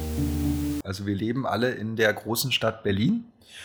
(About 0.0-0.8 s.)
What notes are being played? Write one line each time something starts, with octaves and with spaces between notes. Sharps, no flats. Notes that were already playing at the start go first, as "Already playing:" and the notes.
Already playing: D#2
D3
D3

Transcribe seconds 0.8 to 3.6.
Also wir leben alle in der großen Stadt Berlin